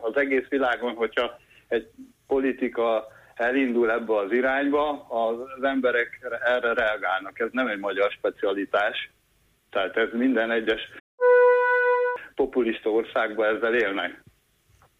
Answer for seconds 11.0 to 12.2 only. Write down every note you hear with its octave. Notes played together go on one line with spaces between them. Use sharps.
B4